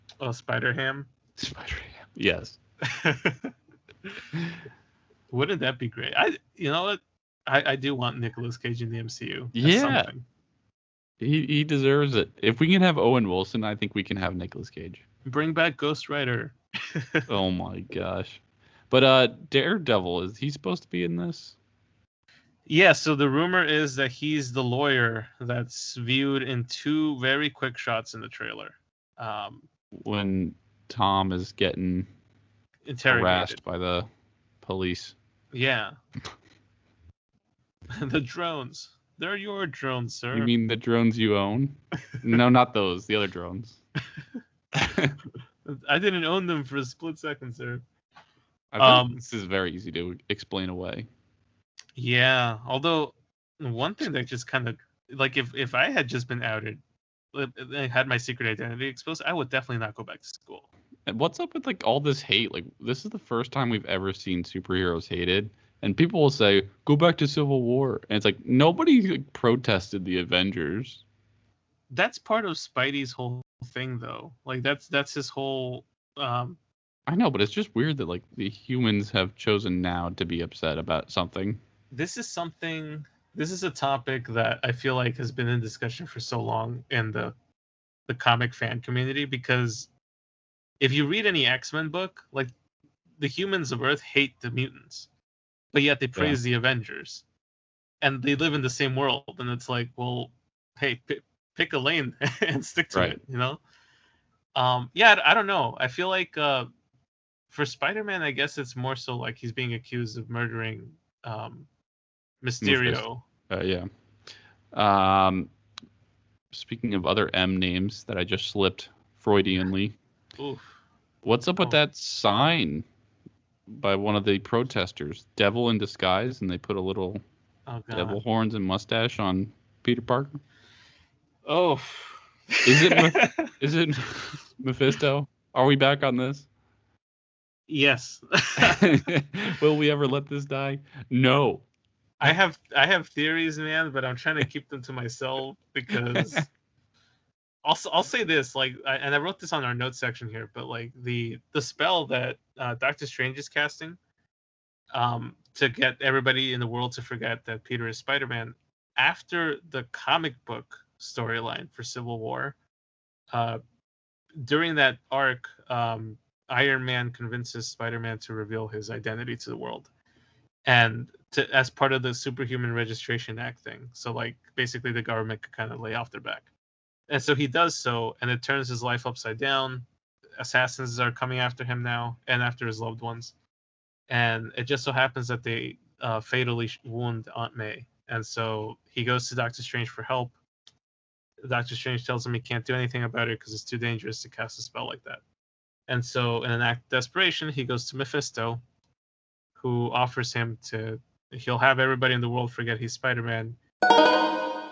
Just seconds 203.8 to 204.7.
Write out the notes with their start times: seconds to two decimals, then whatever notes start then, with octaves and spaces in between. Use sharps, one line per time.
203.82 F#5
203.90 A#4
203.98 D#4
204.05 B4
204.13 C5